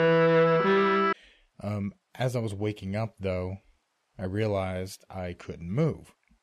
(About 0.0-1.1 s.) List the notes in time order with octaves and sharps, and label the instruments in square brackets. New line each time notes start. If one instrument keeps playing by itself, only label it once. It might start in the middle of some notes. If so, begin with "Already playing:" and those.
Already playing: [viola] E3
[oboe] E4
E4
E4
[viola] G3